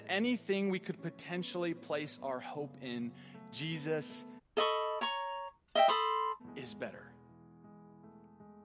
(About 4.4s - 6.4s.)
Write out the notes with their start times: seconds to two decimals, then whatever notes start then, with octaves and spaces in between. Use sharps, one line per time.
4.57 A4 D#5 B5 C#6
5.01 C#5 A#5 C#6
5.75 D#5 E5 G5
5.88 A4 B5 C6 D#6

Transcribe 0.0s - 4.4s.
anything we could potentially place our hope in. Jesus